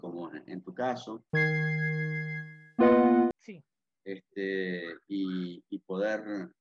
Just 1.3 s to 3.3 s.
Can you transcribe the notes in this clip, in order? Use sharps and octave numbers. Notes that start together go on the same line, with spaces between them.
D#3 G#6 C7
A#3 B3 F4 B4 D#5 F#5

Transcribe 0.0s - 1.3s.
como en, tu caso.